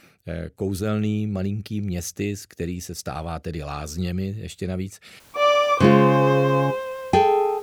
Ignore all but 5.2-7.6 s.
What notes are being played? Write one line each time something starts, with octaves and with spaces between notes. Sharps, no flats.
D5 D6
C#3 G#3 F4 C5
G#4 A4 G5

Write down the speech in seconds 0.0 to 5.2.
Eh, kouzelný malinký městy, který se stává tedy lázněmi ještě navíc,